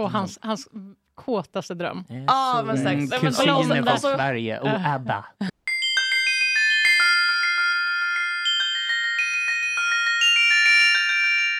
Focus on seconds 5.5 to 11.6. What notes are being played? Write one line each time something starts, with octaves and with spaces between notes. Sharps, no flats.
C7
G7
G6
C7
D#7
D#7
A6
G7
C7
F6
F6
F6
C7
F6
F6
F6
F6
C7
F6
G7
G6
A#6
A#6
A#6
D#7
D#7
A#6
D#7
F6
A#6
A#6
F7
D7
A6
D7
F7
G6
G6
G6
F7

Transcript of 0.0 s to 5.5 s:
Och hans, hans kåtaste dröm. Ja, men Mm, säkert. Men- kusiner och sen- från och så- Sverige och. ABBA.